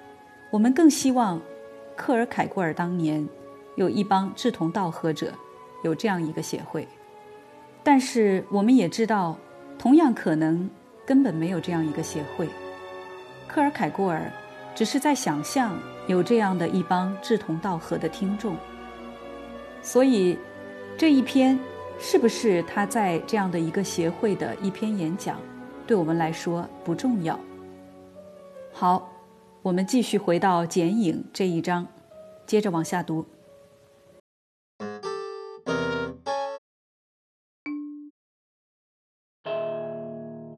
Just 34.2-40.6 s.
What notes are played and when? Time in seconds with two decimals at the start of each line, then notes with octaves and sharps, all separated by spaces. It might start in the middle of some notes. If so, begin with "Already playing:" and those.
34.80 G#2
35.03 G4 A4
35.67 E2 C3 A#4 D#5
36.26 C#4 A4 G#5
37.66 D4
39.46 D#2 A#2 G#4 D#5 E5 C6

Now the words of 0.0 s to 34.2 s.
我们更希望克尔凯郭尔当年有一帮志同道合者，有这样一个协会。但是我们也知道，同样可能根本没有这样一个协会。克尔凯郭尔只是在想象有这样的一帮志同道合的听众。所以，这一篇是不是他在这样的一个协会的一篇演讲，对我们来说不重要。好，我们继续回到剪影这一章，接着往下读。